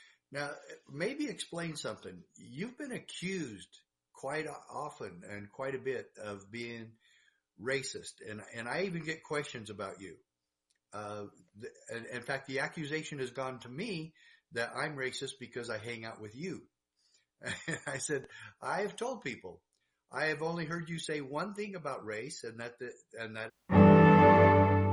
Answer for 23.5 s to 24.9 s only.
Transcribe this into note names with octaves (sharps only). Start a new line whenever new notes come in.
E2 G2 E3 D4 A4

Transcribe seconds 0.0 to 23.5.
Now, maybe explain something. You've been accused quite often and quite a bit of being racist, and and I even get questions about you. Uh, in fact, the accusation has gone to me that I'm racist because I hang out with you. And I said, I have told people, I have only heard you say one thing about race and that, the, and that